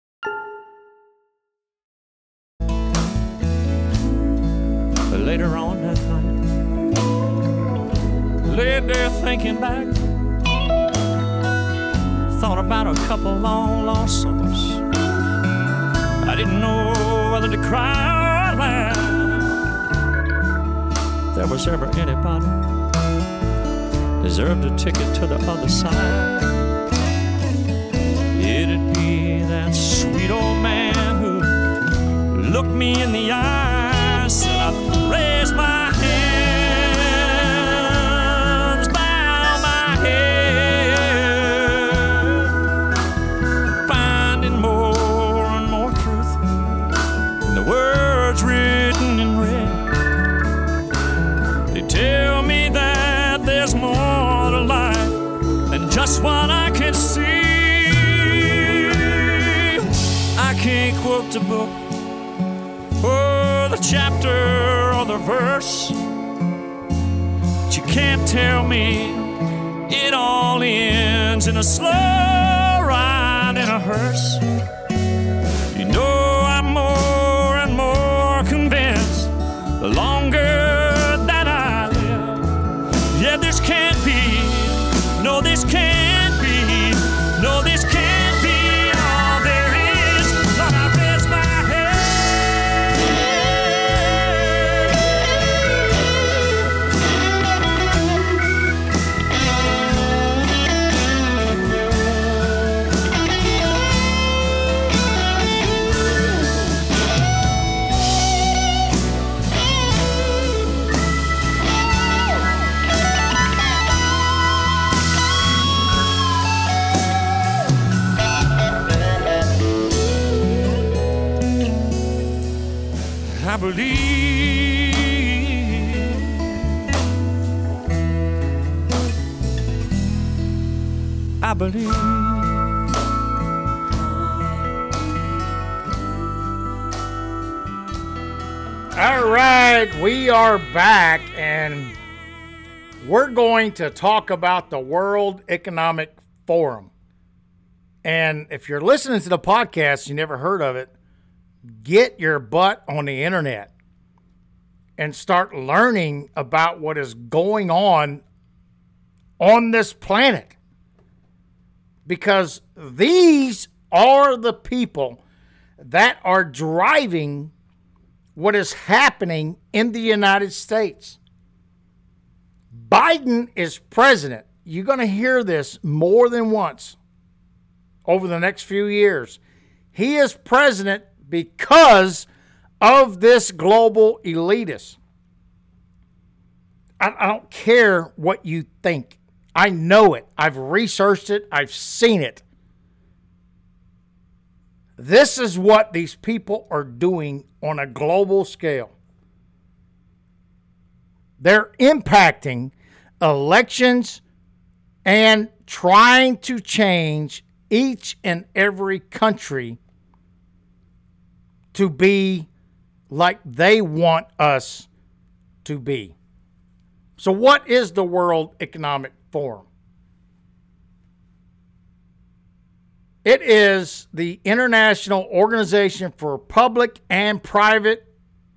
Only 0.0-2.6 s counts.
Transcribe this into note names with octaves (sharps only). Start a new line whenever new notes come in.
G#4 A5 F6